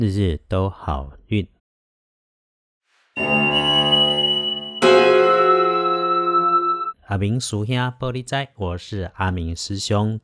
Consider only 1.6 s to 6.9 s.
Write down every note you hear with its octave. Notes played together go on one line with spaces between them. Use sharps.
D2 F7
F#7
F3 F#4 G#4 E6